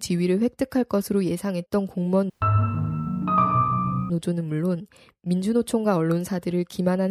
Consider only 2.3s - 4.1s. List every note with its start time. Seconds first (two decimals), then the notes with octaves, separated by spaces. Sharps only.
2.42 G#2 E6
2.58 A#3
2.74 D#3
2.90 A#3
3.07 F#3
3.22 D4
3.28 D#6
3.38 B2 D6
3.55 B2
3.71 F#3
3.87 C3